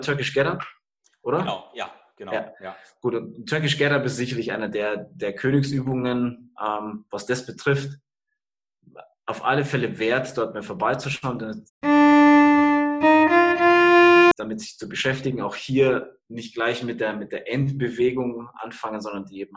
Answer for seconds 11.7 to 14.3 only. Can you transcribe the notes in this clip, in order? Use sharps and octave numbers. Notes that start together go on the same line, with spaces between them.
D4
D#4
F4
F4